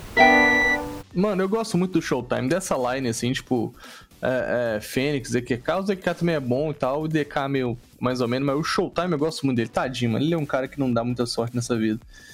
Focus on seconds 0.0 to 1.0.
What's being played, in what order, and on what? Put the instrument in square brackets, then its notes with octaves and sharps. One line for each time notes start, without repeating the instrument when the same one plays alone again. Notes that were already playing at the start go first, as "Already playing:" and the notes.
[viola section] B3 D4 [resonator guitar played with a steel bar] A#4 E5 G5 [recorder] B6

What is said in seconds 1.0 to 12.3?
Mano, eu gosto muito do Showtime, dessa line, assim, tipo, é, é, Fênix, ZQK, o ZQK também é bom e tal, o DK é meio mais ou menos, mas o Showtime eu gosto muito dele, tadinho, mano, ele é um cara que não dá muita sorte nessa vida.